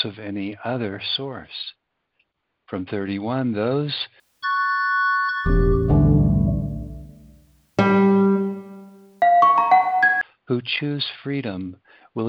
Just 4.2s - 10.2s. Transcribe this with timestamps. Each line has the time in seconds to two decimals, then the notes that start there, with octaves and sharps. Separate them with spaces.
4.43 C#6 F#6 A6
5.46 E1 E2 A2 C#4 G4
5.90 B1 D3 G3 A3
7.79 G3
9.22 F5
9.42 C#6
9.58 A#5
9.71 F#5
10.03 G#6